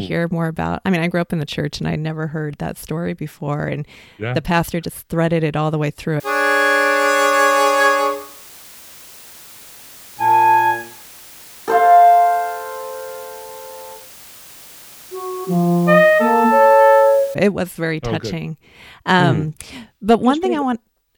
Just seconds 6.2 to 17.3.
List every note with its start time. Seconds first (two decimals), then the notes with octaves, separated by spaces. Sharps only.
6.25 D4 G#4 C#5
10.20 A#2 G#5 A5
11.68 A4 C5 F5
15.11 F#4
15.48 F3
15.87 D#5
16.20 A#3 A4
16.51 C#5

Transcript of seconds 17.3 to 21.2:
It was very oh, touching. Oh, um, mm. But one thing I want,